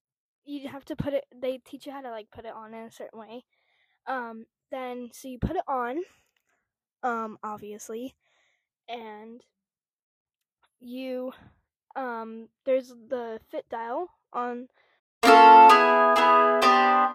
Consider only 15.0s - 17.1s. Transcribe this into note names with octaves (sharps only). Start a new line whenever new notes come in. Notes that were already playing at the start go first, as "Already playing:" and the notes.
A#3 C#4 F4 A4
B3 E4 G#4
B3 E4 G#4
B3 D4 G4 C5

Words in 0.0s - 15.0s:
you have to put it they teach you how to like put it on in a certain way. Um then so you put it on um obviously and you um there's the fit dial on